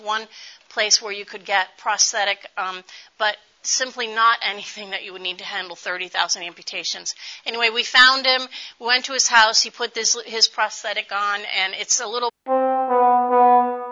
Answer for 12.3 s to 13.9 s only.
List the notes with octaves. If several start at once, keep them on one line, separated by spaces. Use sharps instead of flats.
C4
B3
B3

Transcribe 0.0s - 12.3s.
One place where you could get prosthetic, um, but simply not anything that you would need to handle 30,000 amputations. Anyway, we found him, we went to his house, he put this, his prosthetic on, and it's a little